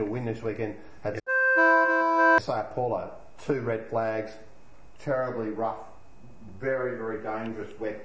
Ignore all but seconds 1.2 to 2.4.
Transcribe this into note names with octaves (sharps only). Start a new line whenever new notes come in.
C5
E4
E4
C5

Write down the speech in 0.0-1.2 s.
win this weekend at